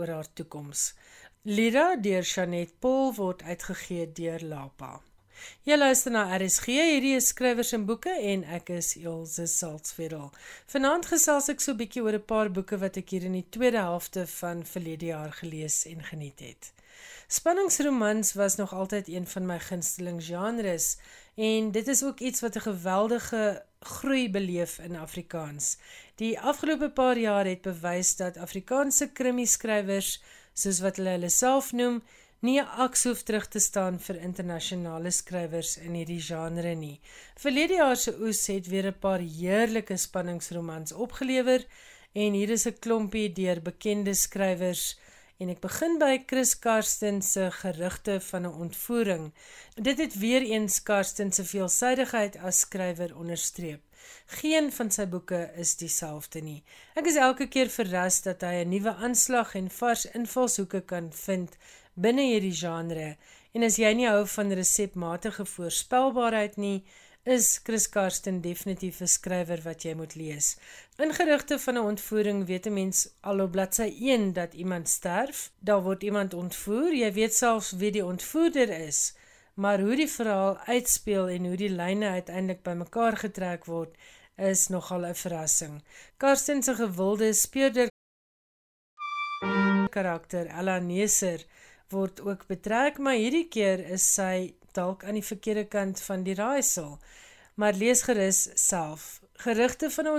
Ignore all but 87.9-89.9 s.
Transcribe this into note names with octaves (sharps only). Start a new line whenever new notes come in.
D6
G3 A#4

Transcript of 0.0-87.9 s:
oor haar toekoms. Lira deur Janet Paul word uitgegee deur Lapa. Jy luister na RSG, hierdie is skrywers en boeke en ek is Elsje Salzwetel. Vanaand gesels ek so 'n bietjie oor 'n paar boeke wat ek hier in die tweede helfte van verlede jaar gelees en geniet het. Spanningsromans was nog altyd een van my gunsteling genres en dit is ook iets wat 'n geweldige groei beleef in Afrikaans. Die afgelope paar jaar het bewys dat Afrikaanse krimi skrywers, soos wat hulle hulle self noem, nie 'n aks hoef terug te staan vir internasionale skrywers in hierdie genre nie. Verlede jaar se oes het weer 'n paar heerlike spanningsromans opgelewer en hier is 'n klompie deur bekende skrywers en ek begin by Chris Karsten se gerugte van 'n ontvoering. Dit het weer eens Karsten se veelsidigheid as skrywer onderstreep. Geen van sy boeke is dieselfde nie. Ek is elke keer verras dat hy 'n nuwe aanslag en vars invalshoeke kan vind binne hierdie genre. En as jy nie hou van resepmatige voorspelbaarheid nie, is Chris Karsten definitief 'n skrywer wat jy moet lees. In gerugte van 'n ontvoering weet 'n mens al op bladsy 1 dat iemand sterf, daar word iemand ontvoer, jy weet selfs wie die ontvoerder is, maar hoe die verhaal uitspeel en hoe die lyne uiteindelik bymekaar getrek word, is nogal 'n verrassing. Karsten se gewilde speurder